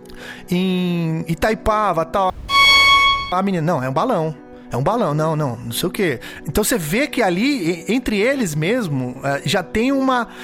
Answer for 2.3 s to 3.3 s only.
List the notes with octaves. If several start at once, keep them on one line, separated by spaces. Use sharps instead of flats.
C#6